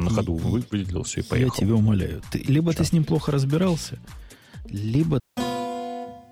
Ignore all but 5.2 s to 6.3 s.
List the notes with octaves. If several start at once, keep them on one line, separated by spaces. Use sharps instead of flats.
B3 F4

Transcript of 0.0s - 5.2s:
я, на ходу выделил все и поехал. Я тебя умоляю. Ты, либо Что? ты с ним плохо разбирался, либо